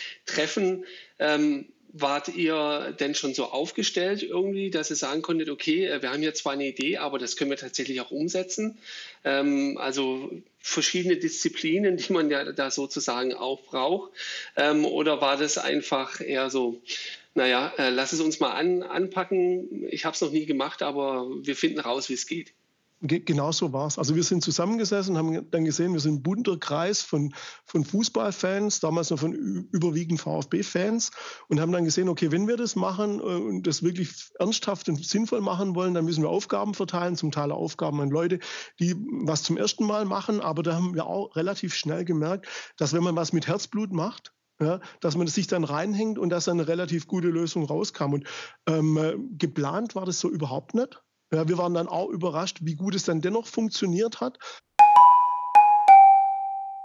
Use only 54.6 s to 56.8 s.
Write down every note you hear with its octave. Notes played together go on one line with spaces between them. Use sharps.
G#5
B5
G#5
G5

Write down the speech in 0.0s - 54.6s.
Treffen, ähm, wart ihr denn schon so aufgestellt irgendwie, dass ihr sagen konntet, okay, äh, wir haben hier zwar eine Idee, aber das können wir tatsächlich auch umsetzen? Ähm, also verschiedene Disziplinen, die man ja da sozusagen auch braucht. Ähm, oder war das einfach eher so, naja, äh, lass es uns mal an, anpacken. Ich habe es noch nie gemacht, aber wir finden raus, wie es geht. Genau so war es. Also wir sind zusammengesessen, haben dann gesehen, wir sind ein bunter Kreis von, von Fußballfans, damals noch von überwiegend VfB-Fans und haben dann gesehen, okay, wenn wir das machen äh, und das wirklich ernsthaft und sinnvoll machen wollen, dann müssen wir Aufgaben verteilen, zum Teil Aufgaben an Leute, die was zum ersten Mal machen. Aber da haben wir auch relativ schnell gemerkt, dass wenn man was mit Herzblut macht, ja, dass man sich dann reinhängt und dass dann eine relativ gute Lösung rauskam. Und ähm, äh, geplant war das so überhaupt nicht. Ja, wir waren dann auch überrascht, wie gut es dann dennoch funktioniert hat.